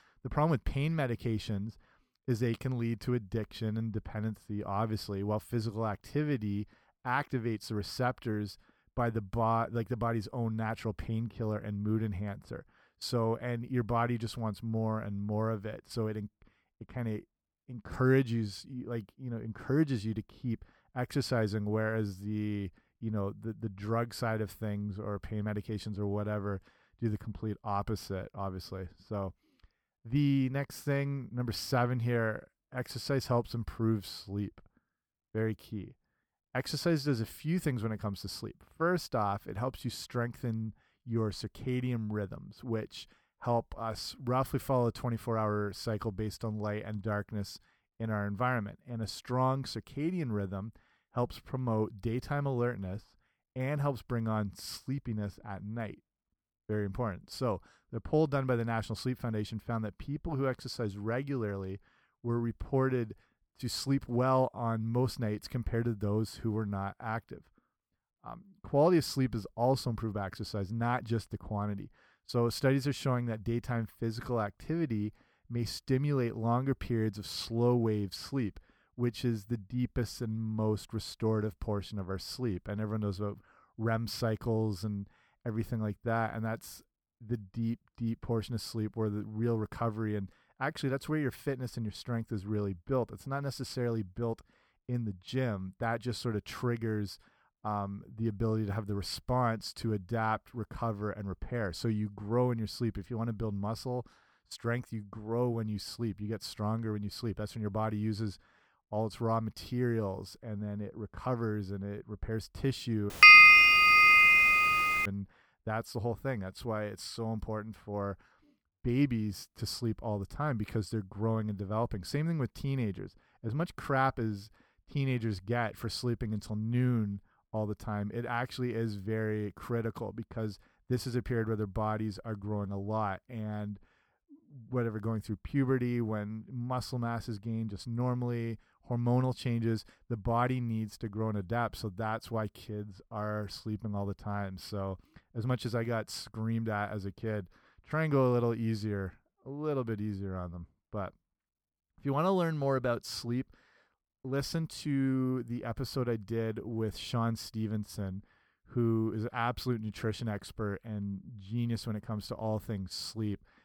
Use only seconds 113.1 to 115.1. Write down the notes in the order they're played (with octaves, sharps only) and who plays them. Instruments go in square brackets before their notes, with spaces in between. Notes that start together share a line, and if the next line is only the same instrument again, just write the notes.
[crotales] D#6 C7 D#7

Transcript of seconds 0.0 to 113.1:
The problem with pain medications is they can lead to addiction and dependency, obviously, while physical activity activates the receptors by the body, like the body's own natural painkiller and mood enhancer. So, and your body just wants more and more of it. So it it kind of encourages, like you know, encourages you to keep exercising, whereas the you know the the drug side of things or pain medications or whatever do the complete opposite, obviously. So the next thing, number seven here, exercise helps improve sleep. Very key. Exercise does a few things when it comes to sleep. First off, it helps you strengthen your circadian rhythms, which help us roughly follow a 24 hour cycle based on light and darkness in our environment. And a strong circadian rhythm helps promote daytime alertness and helps bring on sleepiness at night. Very important. So, the poll done by the National Sleep Foundation found that people who exercise regularly were reported to sleep well on most nights compared to those who were not active. Um, quality of sleep is also improved by exercise, not just the quantity. So, studies are showing that daytime physical activity may stimulate longer periods of slow wave sleep, which is the deepest and most restorative portion of our sleep. And everyone knows about REM cycles and everything like that. And that's the deep, deep portion of sleep where the real recovery and actually that's where your fitness and your strength is really built. It's not necessarily built in the gym. That just sort of triggers um, the ability to have the response to adapt, recover, and repair. So you grow in your sleep. If you want to build muscle strength, you grow when you sleep. You get stronger when you sleep. That's when your body uses all its raw materials and then it recovers and it repairs tissue.